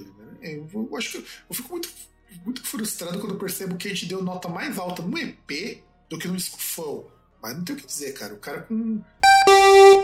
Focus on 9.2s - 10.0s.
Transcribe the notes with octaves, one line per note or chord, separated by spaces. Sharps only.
G5
G4